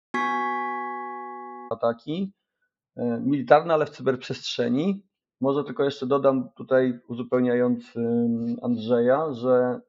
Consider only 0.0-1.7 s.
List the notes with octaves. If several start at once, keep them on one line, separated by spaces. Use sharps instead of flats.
B3 F#4 G#5 C#6 G#6 B6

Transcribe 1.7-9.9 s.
ataki. Militarne, ale w cyberprzestrzeni. Może tylko jeszcze dodam tutaj, uzupełniając Andrzeja, że